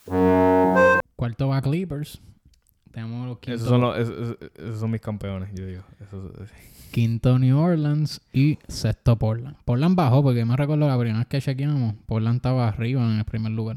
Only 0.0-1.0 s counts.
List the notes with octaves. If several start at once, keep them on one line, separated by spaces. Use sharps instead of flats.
F#2
C5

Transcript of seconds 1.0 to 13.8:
cuarto va Clippers. Tenemos los quinto, Esos son, los, esos, esos- son mis campeones, yo digo. Esos- quinto New Orleans y sexto Portland. Portland bajó porque me recuerdo la primera vez que chequeamos. Portland estaba arriba en el primer lugar.